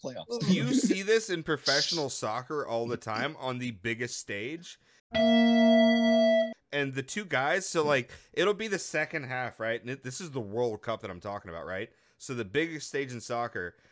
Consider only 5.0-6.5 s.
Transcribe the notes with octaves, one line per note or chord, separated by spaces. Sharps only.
A#3 E5